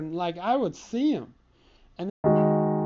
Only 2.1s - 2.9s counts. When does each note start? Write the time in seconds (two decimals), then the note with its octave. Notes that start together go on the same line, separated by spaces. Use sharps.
2.24 D#3 G#3 F#4